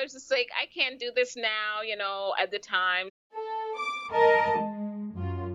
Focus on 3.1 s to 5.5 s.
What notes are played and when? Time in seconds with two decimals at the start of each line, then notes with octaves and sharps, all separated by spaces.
3.34 A4
3.78 D6
4.12 A#4 D#5 A5
4.58 G#3
5.14 F#2 F4